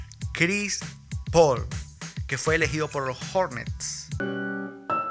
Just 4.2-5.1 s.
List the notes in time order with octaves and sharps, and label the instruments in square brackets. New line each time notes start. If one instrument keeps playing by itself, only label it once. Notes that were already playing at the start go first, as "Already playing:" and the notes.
Already playing: [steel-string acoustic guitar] B2 G3 C#4 [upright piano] F#6
[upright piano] E6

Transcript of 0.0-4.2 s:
Chris Paul, que fue elegido por los Hornets.